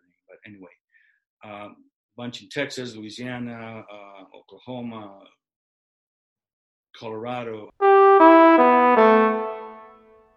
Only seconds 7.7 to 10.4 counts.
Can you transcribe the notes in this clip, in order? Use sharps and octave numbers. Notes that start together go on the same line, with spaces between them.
G4
E4
B3
A3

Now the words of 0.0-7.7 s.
name, but anyway, um, bunch in Texas, Louisiana, uh, Oklahoma, Colorado.